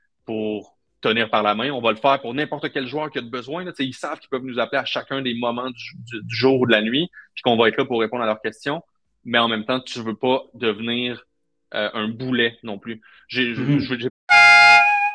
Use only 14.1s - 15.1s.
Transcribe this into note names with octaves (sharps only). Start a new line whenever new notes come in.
F5 G#5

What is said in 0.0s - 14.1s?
pour tenir par la main. On va le faire pour n'importe quel joueur qui a besoin. Là. Ils savent qu'ils peuvent nous appeler à chacun des moments du, jour ou de la nuit, puis qu'on va être là pour répondre à leurs questions. Mais en même temps, tu veux pas devenir euh, un boulet non plus. J'ai mm-hmm.